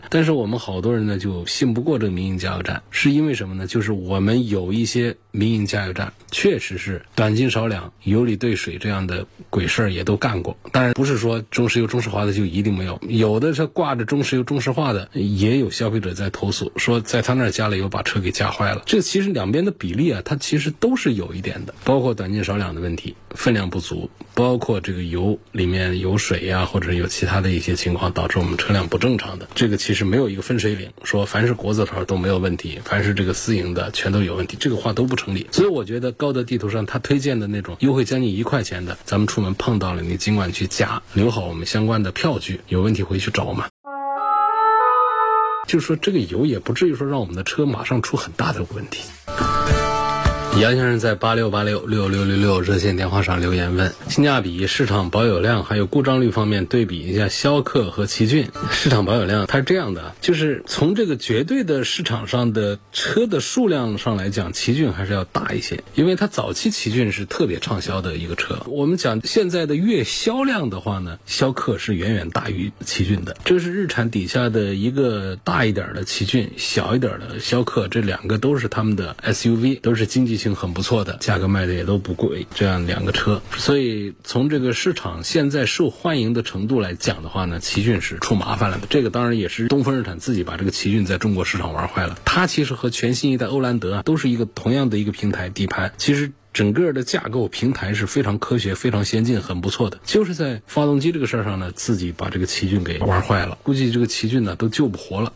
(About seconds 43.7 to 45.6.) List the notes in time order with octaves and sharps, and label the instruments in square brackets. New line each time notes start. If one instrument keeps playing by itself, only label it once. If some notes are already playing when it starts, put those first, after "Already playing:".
[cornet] C#4
[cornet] G#4 [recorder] E6
[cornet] A4
[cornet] B4 [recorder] D#6
[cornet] A4
[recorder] D#6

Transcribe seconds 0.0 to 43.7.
但是我们好多人呢就信不过这个民营加油站。是因为什么呢？就是我们有一些民营加油站，确实是短斤少两、油里兑水这样的鬼事儿也都干过。当然，不是说中石油、中石化的就一定没有，有的是挂着中石油、中石化的，也有消费者在投诉，说在他那儿加了油，把车给加坏了。这其实两边的比例啊，它其实都是有一点的，包括短斤少两的问题，分量不足，包括这个油里面有水呀，或者有其他的一些情况导致我们车辆不正常的。这个其实没有一个分水岭，说凡是国字头都没有问题。凡是这个私营的，全都有问题，这个话都不成所以我觉得高德地图上他推荐的那种优惠将近一块钱的，咱们出门碰到了，你尽管去加，留好我们相关的票据，有问题回去找嘛。